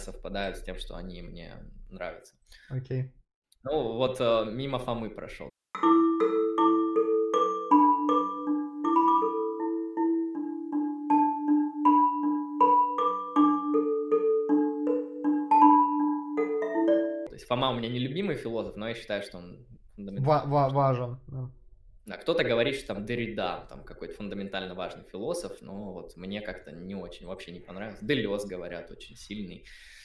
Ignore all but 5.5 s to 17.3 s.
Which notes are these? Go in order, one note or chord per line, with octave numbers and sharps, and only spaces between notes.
E6
E4 D6
A4 E6
E4 D6
A4
B4 D6
D4 B5
B4 D6
D4
E4 D6
B5
D6
A4
E4
E4
D4
D4
D4 A5
D4
D4 B5
D4
B4 B5
B4 D6
D4 D6
A4
A4
D4
B4
D4
A5
D4 B5
D4
A4 F#5
E5
E4
D5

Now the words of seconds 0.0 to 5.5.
совпадают с тем, что они мне нравятся. Окей. Okay. Ну, вот э, мимо Фомы прошел.